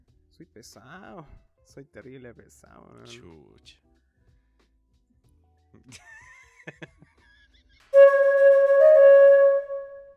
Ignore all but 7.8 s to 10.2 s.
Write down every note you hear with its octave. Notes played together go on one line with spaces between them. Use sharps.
C#5
C#5
C#5
C#5
C#5
C#5
D#5
C#5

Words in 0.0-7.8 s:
Soy pesado. Soy terrible pesado. Chucha.